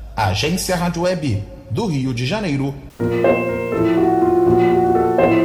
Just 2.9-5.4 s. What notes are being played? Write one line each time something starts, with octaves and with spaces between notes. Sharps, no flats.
A#2 F3 A#4
C5
A#4
A2 F3 A4
F#4
F4
A#2 F3 F#4
F#4
F#4
A4
A2 F3 C5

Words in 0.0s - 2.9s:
Agência Rádio Web do Rio de Janeiro,